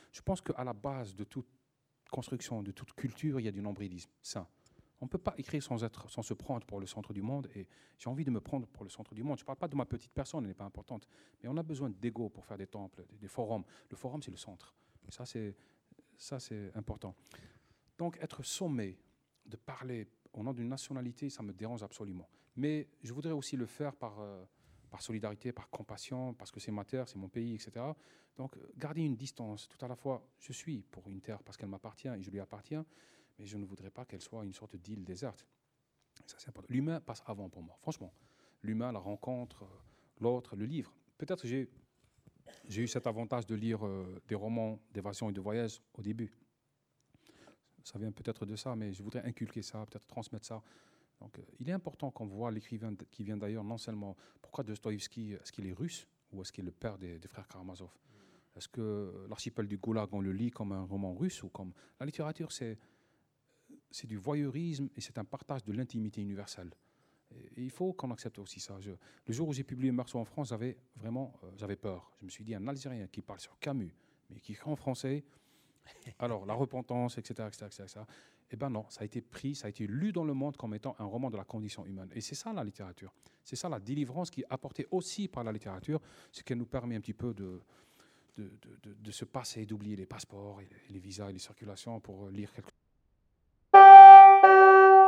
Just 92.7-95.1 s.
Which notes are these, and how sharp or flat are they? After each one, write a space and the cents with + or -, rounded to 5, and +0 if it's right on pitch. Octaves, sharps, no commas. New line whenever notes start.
G4 -5
G4 -35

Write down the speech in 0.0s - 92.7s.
Je pense qu'à la base de toute construction, de toute culture, il y a du nombrilisme. Ça. On ne peut pas écrire sans, être, se prendre pour le centre du monde. Et j'ai envie de me prendre pour le centre du monde. Je ne parle pas de ma petite personne, elle n'est pas importante. Mais on a besoin d'ego pour faire des temples, des, forums. Le forum, c'est le centre. ça, c'est, ça, c'est important. Donc, être sommé de parler au nom d'une nationalité, ça me dérange absolument. Mais je voudrais aussi le faire par, euh, par solidarité, par compassion, parce que c'est ma terre, c'est mon pays, etc. Donc, garder une distance. Tout à la fois, je suis pour une terre parce qu'elle m'appartient et je lui appartiens mais je ne voudrais pas qu'elle soit une sorte d'île déserte. Ça, c'est important. L'humain passe avant pour moi, franchement. L'humain, la rencontre, euh, l'autre, le livre. Peut-être j'ai, j'ai eu cet avantage de lire euh, des romans d'évasion et de voyage au début. Ça vient peut-être de ça, mais je voudrais inculquer ça, peut-être transmettre ça. Donc, euh, il est important qu'on voit l'écrivain qui vient d'ailleurs non seulement. Pourquoi Dostoïevski Est-ce qu'il est russe ou est-ce qu'il est le père des, des frères Karamazov? Est-ce que l'archipel du Goulag, on le lit comme un roman russe ou comme. La littérature, c'est c'est du voyeurisme et c'est un partage de l'intimité universelle. Et il faut qu'on accepte aussi ça. le jour où j'ai publié Marceau en France, j'avais vraiment euh, j'avais peur. Je me suis dit, un Algérien qui parle sur Camus, mais qui écrit en français, alors la repentance, etc., etc., etc., Eh ben non, ça a été pris, ça a été lu dans le monde comme étant un roman de la condition humaine. Et c'est ça la littérature. C'est ça la délivrance qui est apportée aussi par la littérature, ce qui nous permet un petit peu de, de, de, se passer, d'oublier les passeports, et les visas et les circulations pour lire quelque